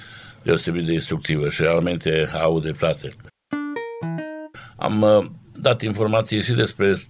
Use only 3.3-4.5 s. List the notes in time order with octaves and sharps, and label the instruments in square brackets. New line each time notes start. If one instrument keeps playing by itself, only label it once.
[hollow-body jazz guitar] D4
A#4
E3
D#4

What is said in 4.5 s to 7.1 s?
Am uh, dat informații și despre